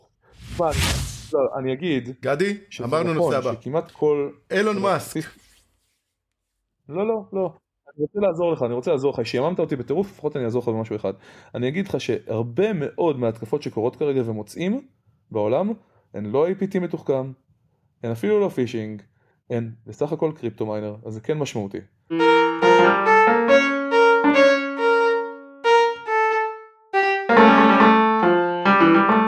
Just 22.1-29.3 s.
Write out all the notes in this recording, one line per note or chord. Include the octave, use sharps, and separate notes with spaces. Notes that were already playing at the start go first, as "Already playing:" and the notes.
Already playing: E3
A#4
F3 A#4
F3
G3
A4
A#3
C#4 C#5
A#4
D4
C#4 C#5
A#4
A#4
A4
G4
A#3
A3 C#4
G3
A3
G3
A3
F3
G3
E3
G3
A3